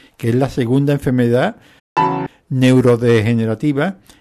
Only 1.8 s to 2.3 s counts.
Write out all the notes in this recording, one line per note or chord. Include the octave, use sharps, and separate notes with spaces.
E2 C#3 F#3 A5 B5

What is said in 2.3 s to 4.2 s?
neurodegenerativa